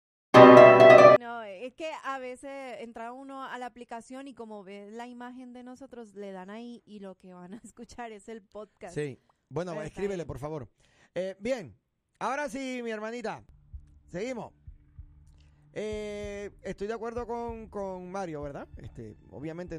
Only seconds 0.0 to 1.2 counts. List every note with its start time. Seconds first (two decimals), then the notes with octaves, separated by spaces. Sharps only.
0.34 B2 G3 C4 D#5
0.57 E5
0.80 E5
0.90 D#5
0.98 D5